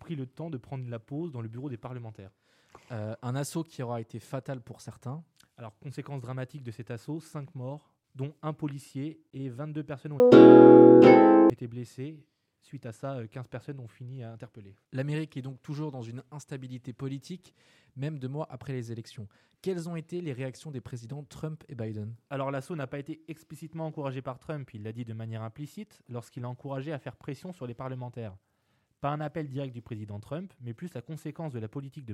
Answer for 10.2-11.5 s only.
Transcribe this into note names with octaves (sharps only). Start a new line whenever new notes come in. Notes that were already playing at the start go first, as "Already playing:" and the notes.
Already playing: B3
B2 G#3 C#4 E4
G#3 C4 E4 A4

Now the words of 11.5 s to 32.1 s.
été blessées. Suite à ça, euh, 15 personnes ont fini à interpeller. L'Amérique est donc toujours dans une instabilité politique, même deux mois après les élections. Quelles ont été les réactions des présidents Trump et Biden? Alors l'assaut n'a pas été explicitement encouragé par Trump, il l'a dit de manière implicite lorsqu'il a encouragé à faire pression sur les parlementaires. Pas un appel direct du président Trump, mais plus la conséquence de la politique de